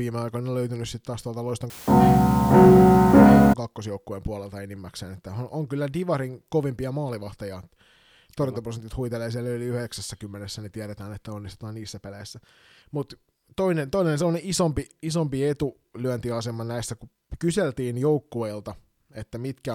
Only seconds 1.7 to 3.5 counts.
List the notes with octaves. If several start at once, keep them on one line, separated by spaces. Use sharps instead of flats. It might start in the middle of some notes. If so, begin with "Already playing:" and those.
C#2 B2 F#3
C#2 B2 F#3
C#2 C#3 G#3 B3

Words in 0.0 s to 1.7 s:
viime aikoina löytynyt sitten taas tuolta loiston